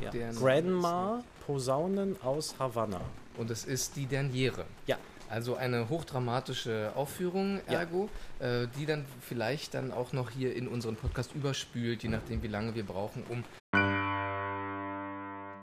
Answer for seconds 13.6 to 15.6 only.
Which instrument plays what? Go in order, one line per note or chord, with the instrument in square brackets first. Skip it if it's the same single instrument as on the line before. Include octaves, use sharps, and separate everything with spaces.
[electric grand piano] G2 F#6 D7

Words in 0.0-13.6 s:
Ja. Grandma Posaunen aus Havanna. Und es ist die Derniere. Ja, Also eine hochdramatische Aufführung, Ja. ergo, äh, die dann vielleicht dann auch noch hier in unseren Podcast überspült, je nachdem, wie lange wir brauchen, um